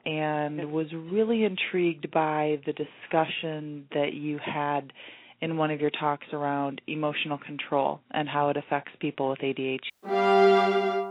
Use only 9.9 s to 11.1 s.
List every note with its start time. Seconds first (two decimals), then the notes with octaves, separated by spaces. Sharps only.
10.08 G3 G4 F5